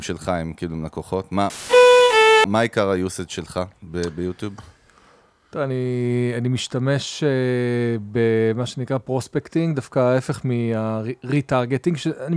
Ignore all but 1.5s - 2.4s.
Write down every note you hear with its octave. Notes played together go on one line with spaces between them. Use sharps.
B4
A4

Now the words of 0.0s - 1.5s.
שלך עם כאילו לקוחות? מה,